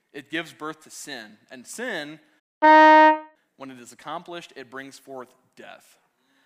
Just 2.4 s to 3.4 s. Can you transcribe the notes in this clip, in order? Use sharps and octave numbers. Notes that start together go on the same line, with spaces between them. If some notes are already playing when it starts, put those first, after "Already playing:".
D#4